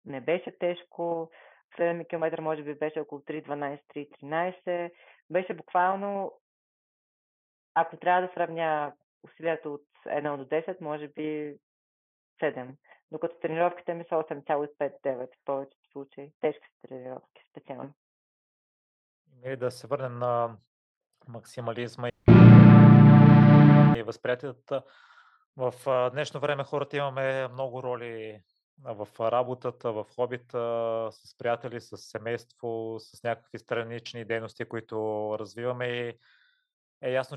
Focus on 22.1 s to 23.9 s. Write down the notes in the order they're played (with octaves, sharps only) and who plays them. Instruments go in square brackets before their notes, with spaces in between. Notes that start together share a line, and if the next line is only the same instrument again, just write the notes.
[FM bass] A#2 [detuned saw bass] D3 [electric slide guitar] F3 G3 [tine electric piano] G#3 A#3 E4